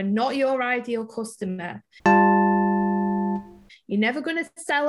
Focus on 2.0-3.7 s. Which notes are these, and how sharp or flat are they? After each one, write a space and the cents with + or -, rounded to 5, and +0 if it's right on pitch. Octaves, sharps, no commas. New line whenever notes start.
G3 +25 F4 +0 A5 +0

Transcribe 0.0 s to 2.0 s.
not your ideal customer.